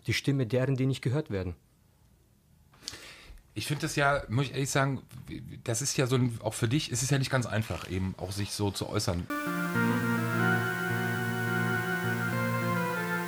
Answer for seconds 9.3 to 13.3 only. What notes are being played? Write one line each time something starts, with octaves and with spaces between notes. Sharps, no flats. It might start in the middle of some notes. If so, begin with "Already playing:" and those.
Already playing: D4
F3
A#2 A#3
B3
A#3
A#2
E4
F3
F#4
F3
A#2
A#2
F3
F3
A#2
A#2 C5
C5
F3
B4
F3
A4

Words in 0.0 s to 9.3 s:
Die Stimme deren, die nicht gehört werden. Ich finde das ja, muss ich ehrlich sagen, das ist ja so ein, auch für dich ist es ja nicht ganz einfach, eben auch sich so zu äußern.